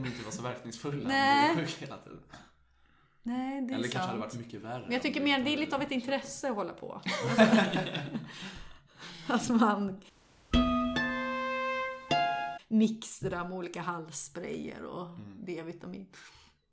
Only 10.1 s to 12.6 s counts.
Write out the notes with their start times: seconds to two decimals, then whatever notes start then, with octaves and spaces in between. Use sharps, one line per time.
10.53 B3 E5 D#6
10.96 C5 A5
12.11 F5 G#5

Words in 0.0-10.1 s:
inte vara så verkningsfulla Nej. om du är sjuk hela tiden. Nej, det är Eller kanske hade sant. varit mycket värre. Men jag tycker mer, det är lite av ett intresse att hålla på. Att man